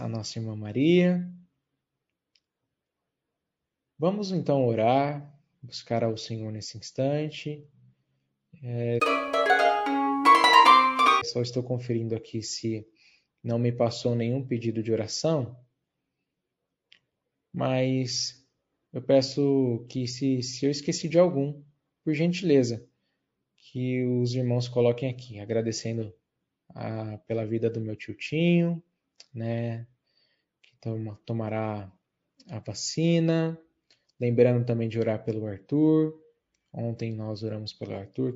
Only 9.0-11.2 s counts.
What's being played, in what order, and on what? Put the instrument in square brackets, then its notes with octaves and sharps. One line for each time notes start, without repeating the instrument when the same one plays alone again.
[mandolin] D#5
C#4 D5 E5
D5 E5
G#4 F#5
D#5 F5
C#4
E4 C#6
C6
B5
A#5 C6
C4 C6 D6
D6
G4 C#6 D#6